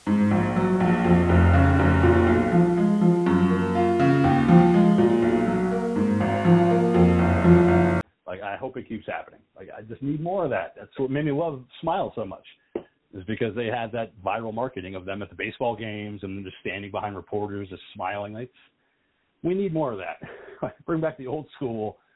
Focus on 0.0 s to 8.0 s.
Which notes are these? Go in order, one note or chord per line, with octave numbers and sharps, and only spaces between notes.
G#2
A#1
F#3
A#1
F2
F1
C#3
F1
A#2
B1
F3
G#3
F3
F#2
A#3
F4
C#3
D#2
F3
G#3
A#2
B1
F#3
A#3
G#2
G#1
F3
A#3
F2
F#1
F3
F#1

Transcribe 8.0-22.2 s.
Like I hope it keeps happening. Like I just need more of that. That's what made me love Smile so much, is because they had that viral marketing of them at the baseball games and just standing behind reporters, just smiling. Like we need more of that. Bring back the old school